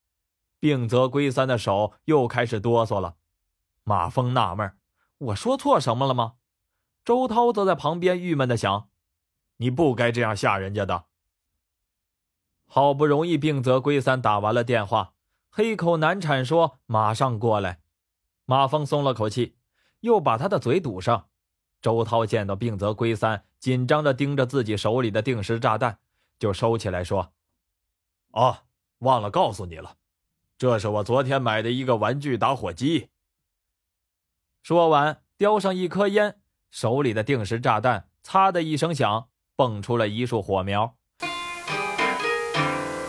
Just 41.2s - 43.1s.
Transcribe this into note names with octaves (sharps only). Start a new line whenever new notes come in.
F4
E2 G3 G#4
F#3 G3 A3 A#3 C4 F4
G#4 A#4
F2 D3 E3 G3 C4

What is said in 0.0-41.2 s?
病则龟三的手又开始哆嗦了。马峰纳闷我说错什么了吗？周涛则在旁边郁闷的想：“你不该这样吓人家的。”好不容易，病则龟三打完了电话，黑口难产说：“马上过来。”马峰松了口气，又把他的嘴堵上。周涛见到病则龟三紧张的盯着自己手里的定时炸弹，就收起来说：“哦，忘了告诉你了，这是我昨天买的一个玩具打火机。”说完。叼上一颗烟，手里的定时炸弹“擦”的一声响，蹦出了一束火苗，